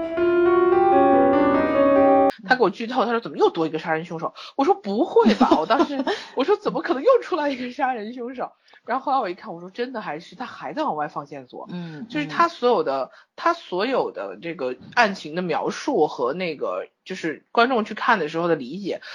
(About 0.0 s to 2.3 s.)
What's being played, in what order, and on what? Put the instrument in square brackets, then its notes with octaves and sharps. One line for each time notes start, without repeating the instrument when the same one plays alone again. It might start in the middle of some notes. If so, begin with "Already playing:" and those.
Already playing: [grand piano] E4
F4
F#4
G4
C#4
B3
D4
D#4
C#4
G4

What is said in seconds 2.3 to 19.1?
他给我剧透，他说怎么又多一个杀人凶手？我说不会吧，我当时我说怎么可能又出来一个杀人凶手？然后后来我一看，我说真的还是他还在往外放线索，嗯，就是他所有的他所有的这个案情的描述和那个就是观众去看的时候的理解，